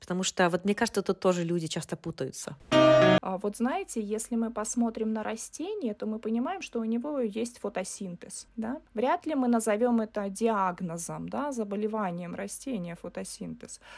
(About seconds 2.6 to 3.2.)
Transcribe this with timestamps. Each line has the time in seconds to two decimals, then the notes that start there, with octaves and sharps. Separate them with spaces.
2.72 C3 D#4
3.02 F#3